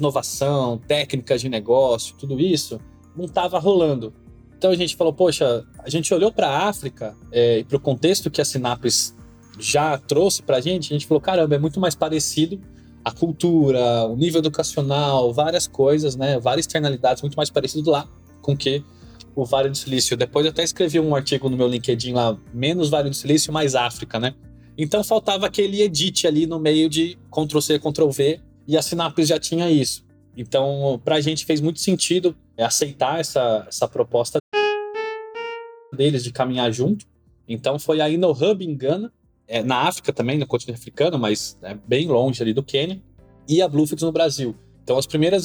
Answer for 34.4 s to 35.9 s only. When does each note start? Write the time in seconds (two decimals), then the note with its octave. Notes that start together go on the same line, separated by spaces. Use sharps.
34.54 G#4
34.95 A4
35.36 A#4